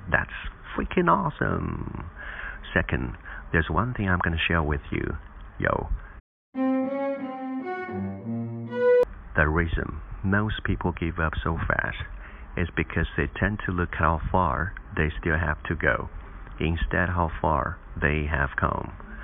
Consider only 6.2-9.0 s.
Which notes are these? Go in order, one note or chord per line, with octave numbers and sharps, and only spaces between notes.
C4
C#4
C4
F#4
G2
A#2
B4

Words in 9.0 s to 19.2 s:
the reason most people give up so fast is because they tend to look how far they still have to go, instead how far they have come.